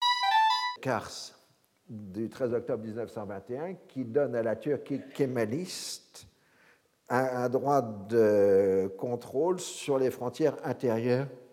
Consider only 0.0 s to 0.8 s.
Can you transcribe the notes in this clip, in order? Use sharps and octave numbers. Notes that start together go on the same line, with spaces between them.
B5
G5
A5
B5